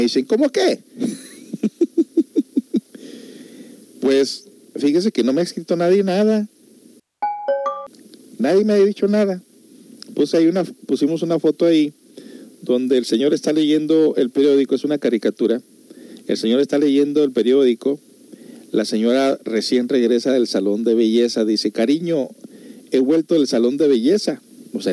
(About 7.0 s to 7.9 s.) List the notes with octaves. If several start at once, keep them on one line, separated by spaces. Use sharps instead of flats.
G#5
C#5
D6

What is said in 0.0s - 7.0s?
dicen, ¿cómo qué? pues fíjese que no me ha escrito nadie nada.